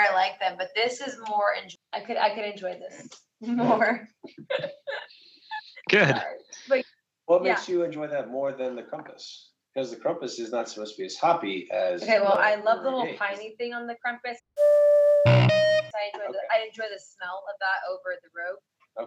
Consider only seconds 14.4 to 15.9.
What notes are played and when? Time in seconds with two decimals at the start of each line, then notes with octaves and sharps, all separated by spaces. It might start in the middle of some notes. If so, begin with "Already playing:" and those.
14.58 D5
15.26 B1
15.49 D#5